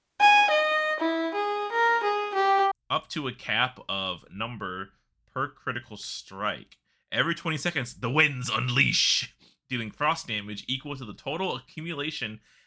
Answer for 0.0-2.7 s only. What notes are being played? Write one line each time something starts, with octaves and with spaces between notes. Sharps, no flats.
G#5
D#5
E4
G#4
A#4
G#4
G4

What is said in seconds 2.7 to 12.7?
up to a cap of number per critical strike. Every 20 seconds, the winds unleash, dealing frost damage equal to the total accumulation